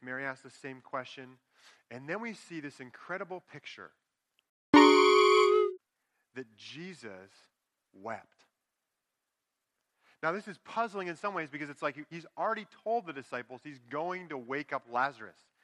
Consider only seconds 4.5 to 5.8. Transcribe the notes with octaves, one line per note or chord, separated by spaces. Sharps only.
D4 F#4 G#4 A#5 C6 C#6 D7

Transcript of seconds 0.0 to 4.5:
Mary asks the same question. And then we see this incredible picture